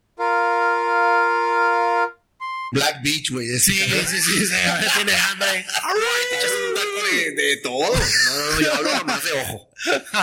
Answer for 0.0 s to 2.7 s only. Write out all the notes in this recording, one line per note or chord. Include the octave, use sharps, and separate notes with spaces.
F4 A#4 F5
C6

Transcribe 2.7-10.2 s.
Black Beach, güey. Sí, sí, sí, sí, ahora tiene hambre. Echas un taco de, de todo. No, no, yo hablo nomás de ojo.